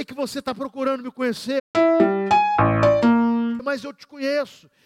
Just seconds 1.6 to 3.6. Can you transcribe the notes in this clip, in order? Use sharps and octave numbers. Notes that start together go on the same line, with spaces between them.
E4
G3
G#5
A1
D5
A#3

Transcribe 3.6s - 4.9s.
mas eu te conheço.